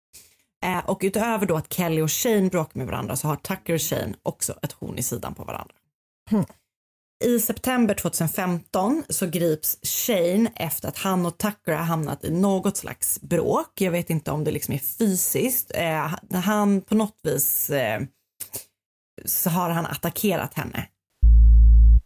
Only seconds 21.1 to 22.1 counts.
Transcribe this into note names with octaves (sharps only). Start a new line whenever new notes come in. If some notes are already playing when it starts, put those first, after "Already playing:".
A1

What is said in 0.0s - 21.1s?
Eh, och utöver då att Kelly och Shane bråkar med varandra så har Tucker och Shane också ett horn i sidan på varandra. I september 2015 så grips Shane efter att han och Tucker har hamnat i något slags bråk. Jag vet inte om det liksom är fysiskt. Eh, han på något vis eh, så har han attackerat henne,